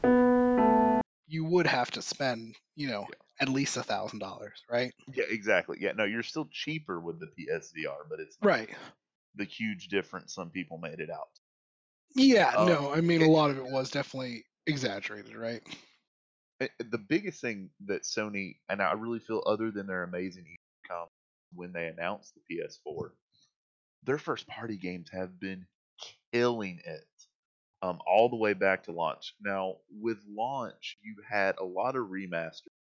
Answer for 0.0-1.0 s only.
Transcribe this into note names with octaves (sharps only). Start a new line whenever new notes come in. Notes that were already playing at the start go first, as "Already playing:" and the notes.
B3
A3